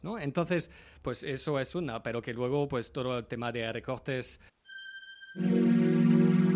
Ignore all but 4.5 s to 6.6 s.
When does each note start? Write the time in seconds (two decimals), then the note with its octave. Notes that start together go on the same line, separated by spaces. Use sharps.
4.63 G6
5.34 E3 F#3 A#3